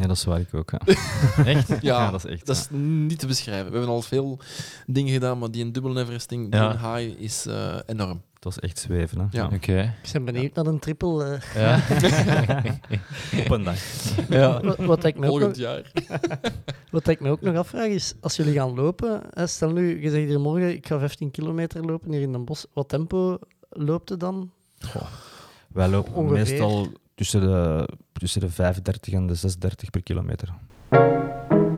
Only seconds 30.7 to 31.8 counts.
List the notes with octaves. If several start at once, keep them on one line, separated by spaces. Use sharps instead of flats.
C3 D#3 C#4 A#4 C#5 F5
D#3 E3 G#3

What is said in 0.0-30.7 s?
Ja, dat is waar ik ook. Ja. Echt? Ja, Ja, dat is echt, Dat is niet te beschrijven. We hebben al veel dingen gedaan, maar die een dubbele Everesting, die een high, is eh, enorm. Dat was echt zweven. Hè. Ja. Oké. Ik ben benieuwd naar een triple. eh. Ja. Op een dag. ja. Wat, wat, ik me ook Volgend nog, jaar. wat ik me ook nog afvraag is, als jullie gaan lopen, hè, stel nu, je zegt hier morgen, ik ga 15 kilometer lopen hier in Den Bosch. Wat tempo loopt het dan? Wij lopen Ongeveer. meestal tussen de, tussen de 35 en de 36 per kilometer.